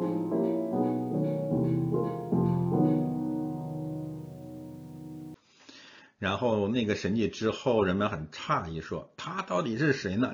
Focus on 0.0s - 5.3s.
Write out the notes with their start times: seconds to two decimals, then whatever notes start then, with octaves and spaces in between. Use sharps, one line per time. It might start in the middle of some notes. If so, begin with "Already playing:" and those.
Already playing: A2 F3 G#3 C4 D#4
0.31 F3 A#3 C#4 E4 G4
0.71 B2 F#3 B3 D#4 G#4
1.11 D#3 F#3 A3 C#4
1.51 E2 C3 E3 A3
1.91 G#3 C4 F4 A#4
2.32 F2 C3 F3
2.72 D#3 F#3 B3 D#4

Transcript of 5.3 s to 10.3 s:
然后那个神迹之后，人们很诧异说：“他到底是谁呢？